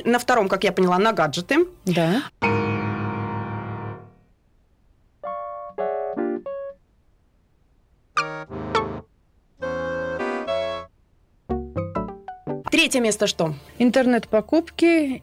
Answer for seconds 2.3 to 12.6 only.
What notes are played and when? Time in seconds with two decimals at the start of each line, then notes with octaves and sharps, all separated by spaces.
2.42 D1 G#2 A#4 C#7 D#7
5.24 D5 F5 C#6
5.78 G#4 C#5 D5 E5 F#5
6.17 A#3 D4 F4 G4
6.46 C#5
8.17 D#3 A#4 C#5 D6 F6 D7
8.49 D#2 G#2 C3
8.75 A4 C#6
9.61 E2 C#4 C5
10.18 A#3 B3 C#4 D#4 F4 G4
10.47 F2 C#5 E5
11.50 C#2 A#3 F#4
11.76 G2 E3 C5 D#6 C#7
11.95 A1 F#3 A3 D4 B5 E6
12.08 G4
12.28 F#5
12.47 D3 B3 D4 G4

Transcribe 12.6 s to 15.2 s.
Третье место что? Интернет-покупки.